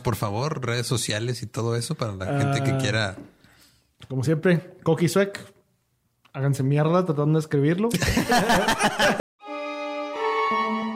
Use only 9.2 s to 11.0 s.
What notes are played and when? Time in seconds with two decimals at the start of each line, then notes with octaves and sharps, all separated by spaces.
9.43 D4 G#4 D#6
10.16 G4 A4 A#5 B5 C#6
10.51 A3